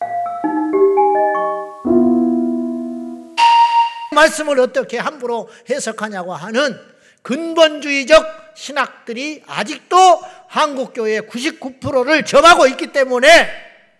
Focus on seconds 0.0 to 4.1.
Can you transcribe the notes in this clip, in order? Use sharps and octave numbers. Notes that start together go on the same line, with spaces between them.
F5
E6
D#4
D#4
G4
G#5
D#5
C#6
B3 E4 F4
A#5